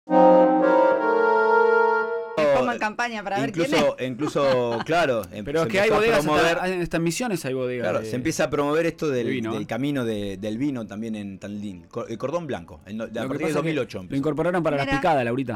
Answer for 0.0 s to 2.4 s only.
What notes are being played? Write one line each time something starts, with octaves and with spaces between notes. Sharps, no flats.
F3 F#3 C4 D#4
D#4 E4 G4 A#4 C5 C#5
A3 A#4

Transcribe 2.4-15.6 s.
me pongo en campaña para ver quién incluso, Incluso, claro. em- Pero es que hay bodegas, promover- hasta, en estas misiones hay bodegas. Claro, de- se empieza a promover esto del, de vino, del ¿eh? camino de- del vino también en Tandil. El cordón blanco, en, de- a partir de pasa es que 2008. Lo incorporaron para Mira. las picadas, Laurita.